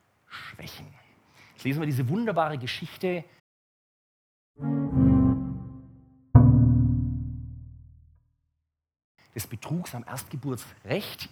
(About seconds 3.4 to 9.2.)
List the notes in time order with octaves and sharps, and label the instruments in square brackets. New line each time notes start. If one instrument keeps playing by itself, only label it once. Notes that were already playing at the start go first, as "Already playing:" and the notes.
[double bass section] D3 A#3 C#4
F#1 C#2 A#2 E3 C4
[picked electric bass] D#1 A#2 C#3 B3